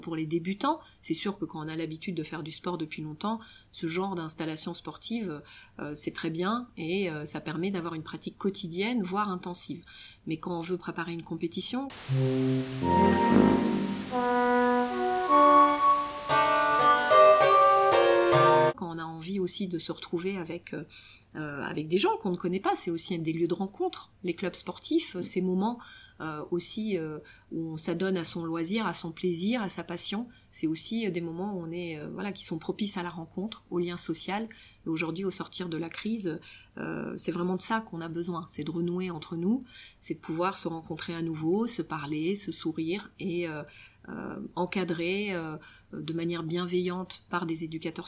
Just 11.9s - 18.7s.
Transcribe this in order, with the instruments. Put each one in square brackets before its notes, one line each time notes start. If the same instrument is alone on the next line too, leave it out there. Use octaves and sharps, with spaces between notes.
[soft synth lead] C3
[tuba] F2 [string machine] G3 A#3 C4 [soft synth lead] A#5
[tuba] G#1
[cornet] B3
F#4
[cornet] D4 [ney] C#6
[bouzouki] A3 D4 D#4
B3 D4
G4 C5 D#5
G4 C#5 G5
F4 A#4 C5 C#5
C3 D#3 F4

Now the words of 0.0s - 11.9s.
pour les débutants. C'est sûr que quand on a l'habitude de faire du sport depuis longtemps, ce genre d'installation sportive, euh, c'est très bien et euh, ça permet d'avoir une pratique quotidienne, voire intensive. Mais quand on veut préparer une compétition,